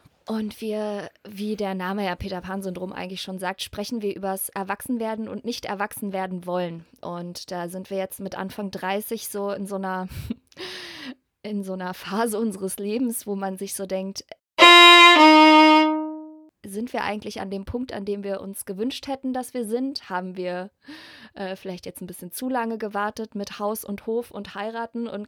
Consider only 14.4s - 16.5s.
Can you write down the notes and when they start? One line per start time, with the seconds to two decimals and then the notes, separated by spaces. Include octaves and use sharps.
14.58 F4
15.17 D#4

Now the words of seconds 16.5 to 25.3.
sind wir eigentlich an dem Punkt, an dem wir uns gewünscht hätten, dass wir sind? Haben wir äh, vielleicht jetzt ein bisschen zu lange gewartet mit Haus und Hof und heiraten und